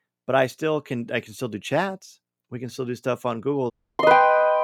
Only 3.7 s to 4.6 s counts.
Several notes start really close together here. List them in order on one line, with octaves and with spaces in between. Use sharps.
C6 D#5 B4 G5